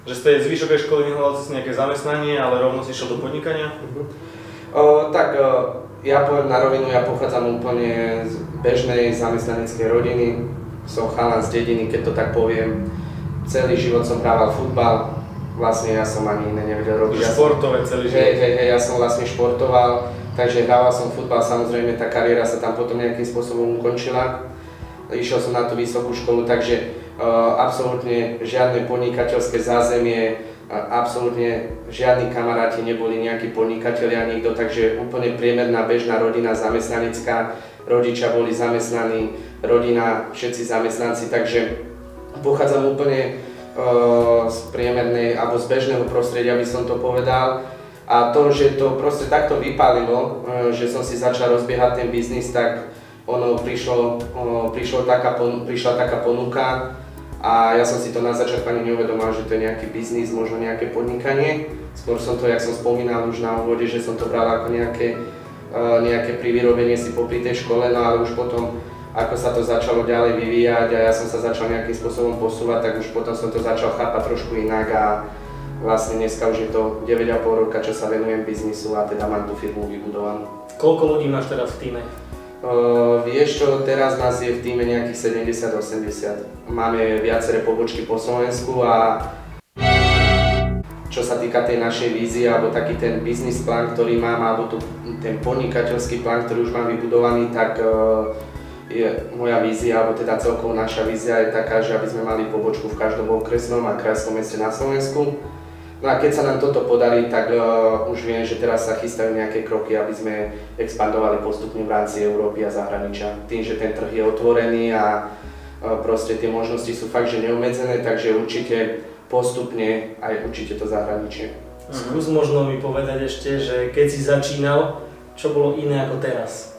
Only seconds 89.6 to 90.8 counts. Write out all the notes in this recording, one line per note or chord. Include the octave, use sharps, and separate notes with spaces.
B1 F#2 G4 E5 F#5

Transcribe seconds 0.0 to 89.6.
Že ste z vysokej školy nehľadal si nejaké zamestnanie, ale rovno si šiel do podnikania? O, tak o, ja poviem na rovinu, ja pochádzam úplne z bežnej zamestnaneckej rodiny. Som chalan z dediny, keď to tak poviem. Celý život som hrával futbal. Vlastne ja som ani iné nevedel robiť. Ja Športové celý Hej, život. hej, hej, ja som vlastne športoval, takže hrával som futbal, samozrejme tá kariéra sa tam potom nejakým spôsobom ukončila. Išiel som na tú vysokú školu, takže uh, absolútne žiadne podnikateľské zázemie, absolútne žiadni kamaráti neboli nejakí podnikatelia, nikto, takže úplne priemerná bežná rodina zamestnanecká, rodičia boli zamestnaní, rodina, všetci zamestnanci, takže pochádzam úplne uh, z priemernej alebo z bežného prostredia by som to povedal. A to, že to proste takto vypálilo, uh, že som si začal rozbiehať ten biznis, tak ono prišlo, uh, prišlo taká, prišla taká ponuka a ja som si to na začiatku ani neuvedomal, že to je nejaký biznis, možno nejaké podnikanie. Skôr som to, jak som spomínal už na úvode, že som to bral ako nejaké, uh, nejaké privyrobenie si popri tej škole, no ale už potom ako sa to začalo ďalej vyvíjať a ja som sa začal nejakým spôsobom posúvať, tak už potom som to začal chápať trošku inak a vlastne dneska už je to 9,5 roka, čo sa venujem biznisu a teda mám tú firmu vybudovanú. Koľko ľudí máš teraz v týme? Uh, vieš čo, teraz nás je v týme nejakých 70-80. Máme viaceré pobočky po Slovensku a